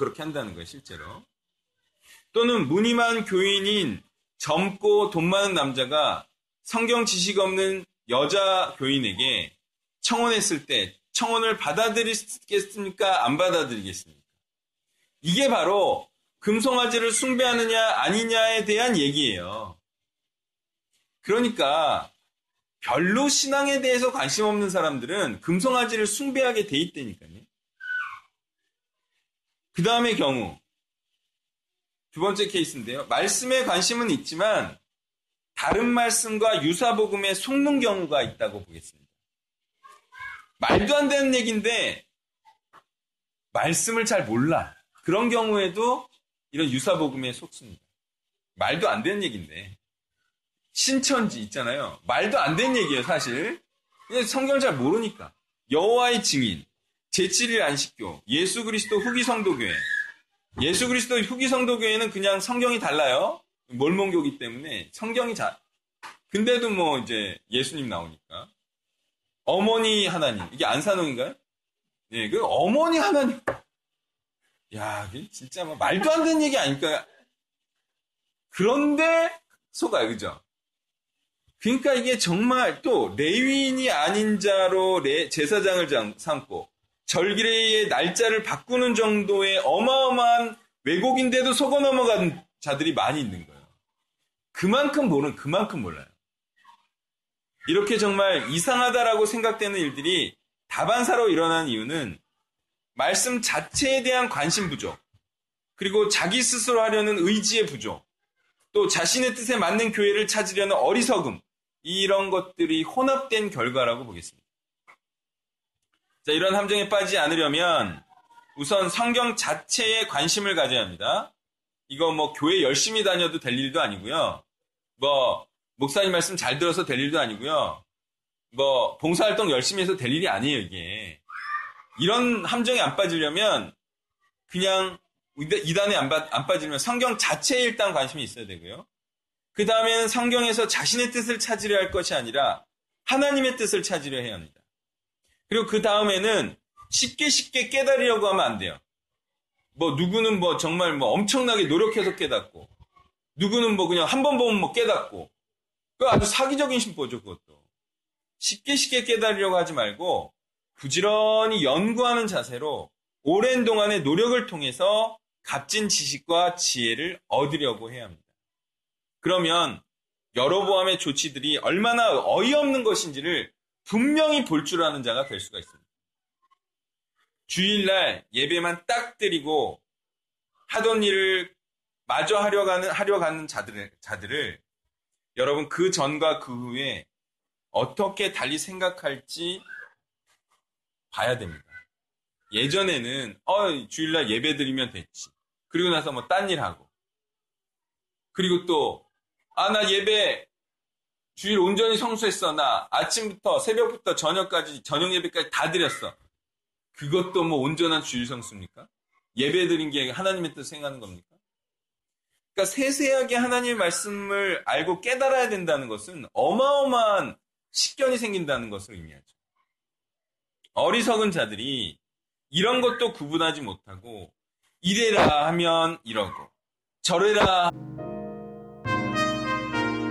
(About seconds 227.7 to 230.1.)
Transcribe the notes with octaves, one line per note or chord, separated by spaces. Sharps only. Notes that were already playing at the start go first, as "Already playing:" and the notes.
Already playing: C2 C3 D#3 G#3
F3 G#3 F4 A#4 D#5
C2 A#2 G#3 D#4 C5
D#5
C5
A#2 A#3 D#4 G#4 A#4 C5